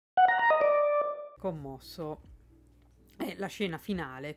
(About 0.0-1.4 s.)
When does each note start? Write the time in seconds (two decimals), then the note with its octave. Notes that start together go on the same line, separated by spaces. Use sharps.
0.17 F#5
0.28 A#5
0.39 A#5
0.50 D#5
0.61 D5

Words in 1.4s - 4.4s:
commosso è la scena finale